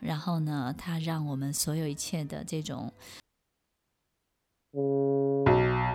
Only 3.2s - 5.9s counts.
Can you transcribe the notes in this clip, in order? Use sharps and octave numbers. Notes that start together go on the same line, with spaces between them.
C#3
B1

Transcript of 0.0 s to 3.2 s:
然后呢，它让我们所有一切的这种